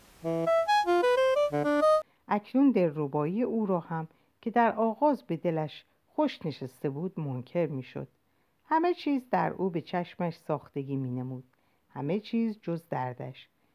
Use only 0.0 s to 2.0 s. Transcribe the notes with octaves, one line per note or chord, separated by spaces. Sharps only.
E3
E5
G#5
F4
B4
C5
D5
D3
D4
D#5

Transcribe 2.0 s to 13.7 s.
اکنون دلربایی او را هم که در آغاز به دلش خوش نشسته بود منکر می‌شد. همه چیز در او به چشمش ساختگی مینمود. همه چیز جز دردش.